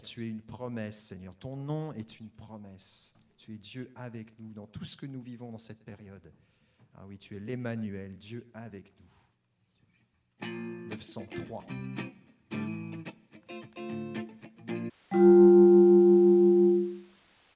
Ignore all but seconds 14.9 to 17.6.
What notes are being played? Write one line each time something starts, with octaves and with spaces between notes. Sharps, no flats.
G3 F4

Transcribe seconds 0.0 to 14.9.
tu es une promesse, Seigneur. Ton nom est une promesse. Tu es Dieu avec nous dans tout ce que nous vivons dans cette période. Ah oui, tu es l'Emmanuel, Dieu avec nous. 903.